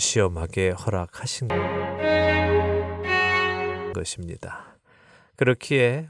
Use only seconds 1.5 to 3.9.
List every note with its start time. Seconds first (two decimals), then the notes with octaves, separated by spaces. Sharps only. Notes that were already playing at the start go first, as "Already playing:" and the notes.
Already playing: F#2 C#3 F3 G#3
2.00 F2 C#3 G#3 D#4
3.05 F#2 C#3 F#3 F#4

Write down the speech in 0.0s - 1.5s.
시험하게 허락하신